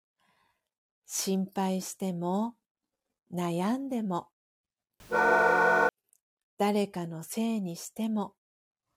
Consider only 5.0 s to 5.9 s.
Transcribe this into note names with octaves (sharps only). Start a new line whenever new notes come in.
F3 A3 D4 F#4 A#4 B4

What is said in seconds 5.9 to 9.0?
誰かのせいにしても、